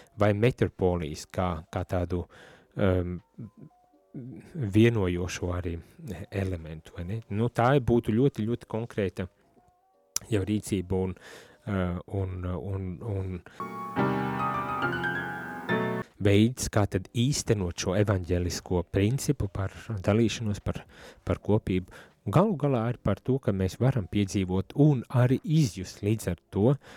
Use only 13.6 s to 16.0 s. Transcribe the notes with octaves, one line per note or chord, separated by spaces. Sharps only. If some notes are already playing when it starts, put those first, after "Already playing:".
Already playing: A#2 F#3 A3 C#6
E2 C3 D#3 G3
D#6
D6
D#6
E2 C3 F3 F6
F#6
G6
G#6
B2 F#3 A3 A6